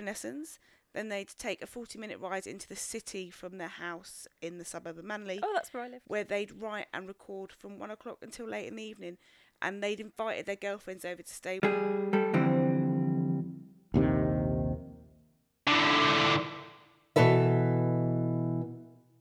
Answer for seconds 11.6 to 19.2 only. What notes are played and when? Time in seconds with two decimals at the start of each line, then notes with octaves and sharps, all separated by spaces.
11.63 G3 G#4
12.13 G3 A4
12.34 F2 D3 E3 G3 C4
13.94 A#1 D#2 C3 D#3
15.67 D3 E3
17.16 B2 E3 A4 B4 E5